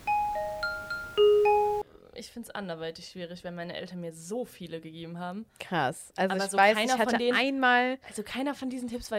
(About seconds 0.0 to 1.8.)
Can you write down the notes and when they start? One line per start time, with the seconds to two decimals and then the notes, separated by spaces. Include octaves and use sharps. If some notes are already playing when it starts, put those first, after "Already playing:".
0.07 G#5
0.35 D#5
0.63 F6
0.90 F6
1.18 G#4
1.45 G#5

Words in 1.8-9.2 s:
es ich anderweitig schwierig, wenn meine Eltern mir so viele gegeben haben. Krass. Also Aber ich so weiß, ich hatte denen- einmal Also keiner von diesen Tipps war